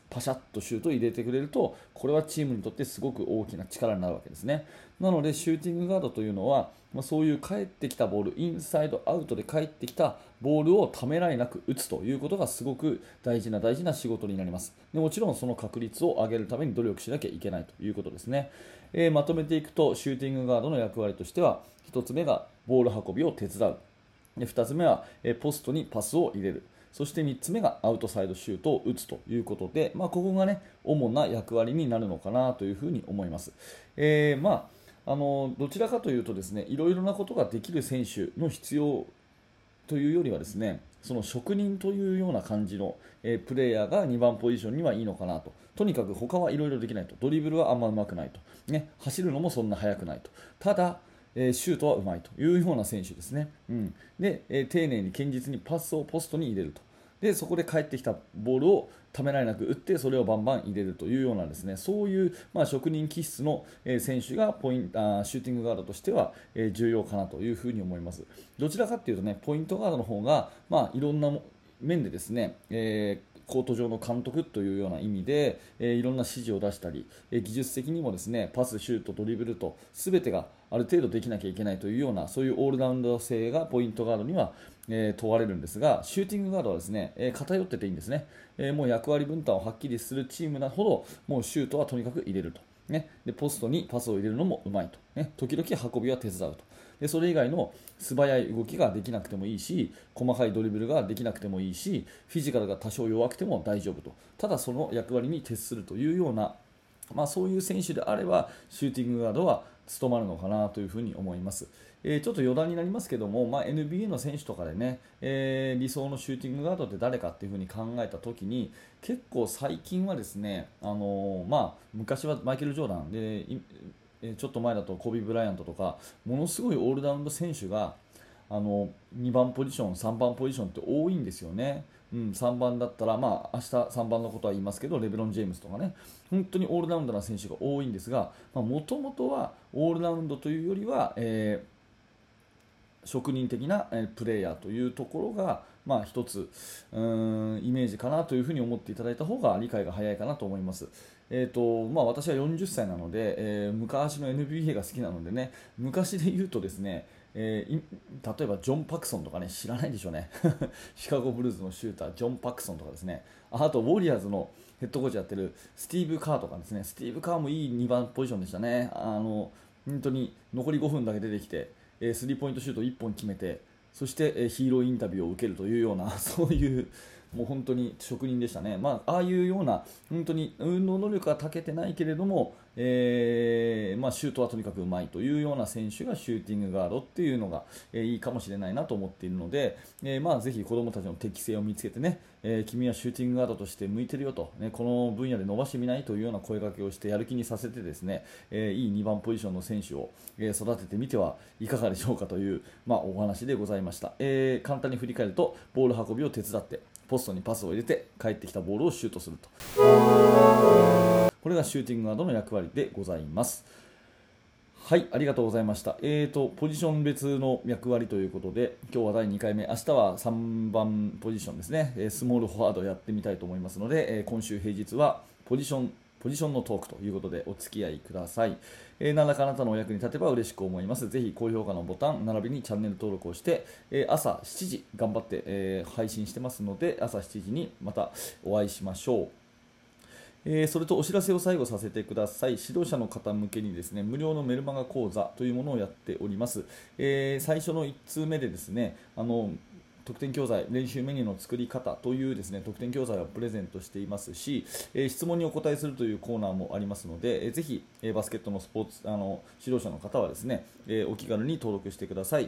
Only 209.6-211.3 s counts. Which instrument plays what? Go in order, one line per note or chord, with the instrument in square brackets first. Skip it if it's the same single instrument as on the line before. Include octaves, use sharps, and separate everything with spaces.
[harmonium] B2 A3 G#4 B4
G#4 B4
A4 C#5
A2 F3 A3 G#4 B4